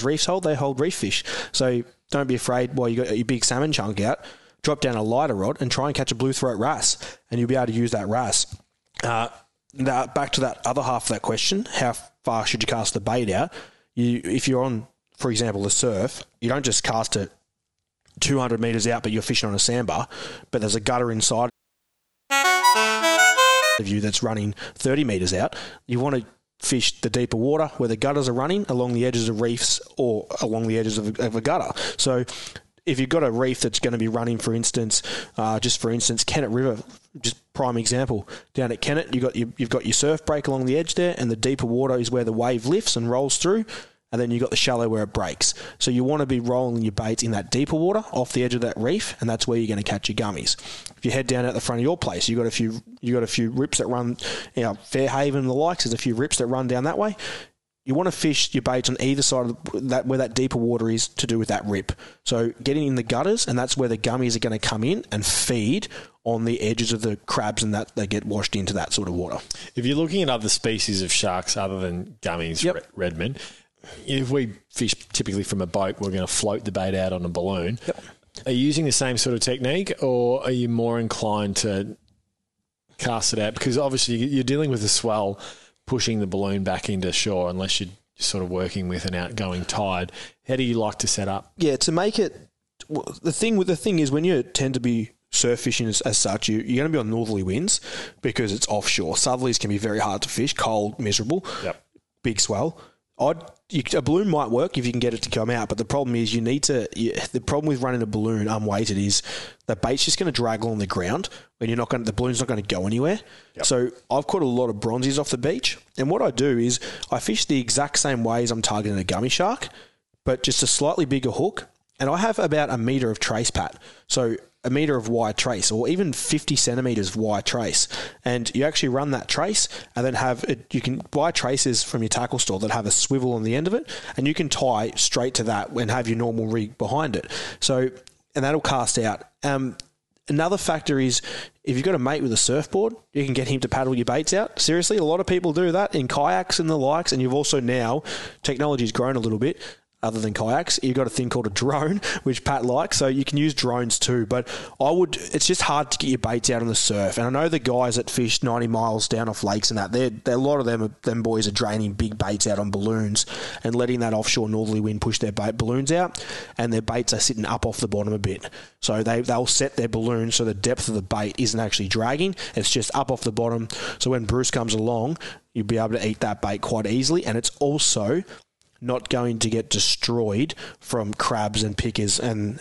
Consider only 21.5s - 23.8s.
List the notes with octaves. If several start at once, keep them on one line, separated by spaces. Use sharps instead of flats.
C#4
F#4
B5
A3
E4
F#5
C5
D#5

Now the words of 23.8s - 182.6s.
of you that's running 30 metres out. You want to fish the deeper water where the gutters are running along the edges of reefs or along the edges of, of a gutter. So if you've got a reef that's going to be running, for instance, uh, just for instance, Kennet River, just prime example, down at Kennet, you've got, your, you've got your surf break along the edge there, and the deeper water is where the wave lifts and rolls through and then you've got the shallow where it breaks. So you want to be rolling your baits in that deeper water off the edge of that reef, and that's where you're going to catch your gummies. If you head down at the front of your place, you got a few you got a few rips that run, you know, Fairhaven and the likes. There's a few rips that run down that way. You want to fish your baits on either side of that where that deeper water is to do with that rip. So getting in the gutters, and that's where the gummies are going to come in and feed on the edges of the crabs, and that they get washed into that sort of water. If you're looking at other species of sharks other than gummies, Yep. Re- Redmond, if we fish typically from a boat, we're going to float the bait out on a balloon. Yep. Are you using the same sort of technique, or are you more inclined to cast it out? Because obviously you're dealing with the swell pushing the balloon back into shore, unless you're sort of working with an outgoing tide. How do you like to set up? yeah, to make it well, the thing with the thing is when you tend to be surf fishing as, as such, you, you're going to be on northerly winds because it's offshore. Southerlies can be very hard to fish, cold, miserable, Yep. big swell. I'd, you, a balloon might work if you can get it to come out, but the problem is you need to. You, the problem with running a balloon unweighted is the bait's just going to drag along the ground, and you're not going. The balloon's not going to go anywhere. So I've caught a lot of bronzies off the beach, and what I do is I fish the exact same way as I'm targeting a gummy shark, but just a slightly bigger hook, and I have about a meter of trace pat. So a meter of wire trace, or even 50 centimeters of wire trace, and you actually run that trace, and then have it. You can buy traces from your tackle store that have a swivel on the end of it, and you can tie straight to that and have your normal rig behind it. So, and that'll cast out. Um, Another factor is if you've got a mate with a surfboard, you can get him to paddle your baits out. Seriously, a lot of people do that in kayaks and the likes, and you've also now technology's grown a little bit. Other than kayaks, you've got a thing called a drone, which Pat likes, so you can use drones too. But I would, it's just hard to get your baits out on the surf. And I know the guys that fish ninety miles down off lakes and that, they're, they're a lot of them, them boys are draining big baits out on balloons and letting that offshore northerly wind push their bait balloons out, and their baits are sitting up off the bottom a bit. So they they'll set their balloon so the depth of the bait isn't actually dragging; it's just up off the bottom. So when Bruce comes along, you'll be able to eat that bait quite easily, and it's also not going to get destroyed from crabs and pickers and,